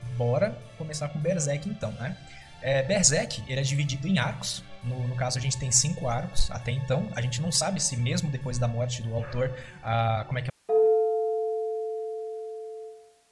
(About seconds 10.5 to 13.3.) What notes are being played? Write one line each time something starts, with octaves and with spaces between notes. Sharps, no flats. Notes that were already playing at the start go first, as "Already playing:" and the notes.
A4 F5